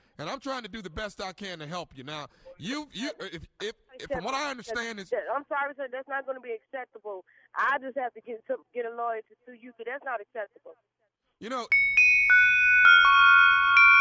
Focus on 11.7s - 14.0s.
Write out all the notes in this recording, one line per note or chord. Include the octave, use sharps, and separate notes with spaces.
C#7
D#7
F#6
F6
C#6
D7